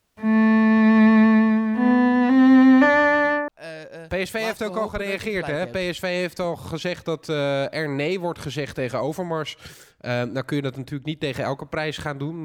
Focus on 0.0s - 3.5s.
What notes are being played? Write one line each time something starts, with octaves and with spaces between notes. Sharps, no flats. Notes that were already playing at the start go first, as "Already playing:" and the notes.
A3
B3
C4
D4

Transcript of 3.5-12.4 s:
eh, eh, PSV heeft ook al gereageerd. Hè? PSV heeft al gezegd dat eh, er nee wordt gezegd tegen Overmars. Eh nou kun je dat natuurlijk niet tegen elke prijs gaan doen.